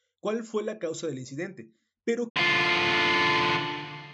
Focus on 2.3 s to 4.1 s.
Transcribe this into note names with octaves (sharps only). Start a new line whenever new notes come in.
D3 F4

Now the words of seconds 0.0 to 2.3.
cuál fue la causa del incidente, pero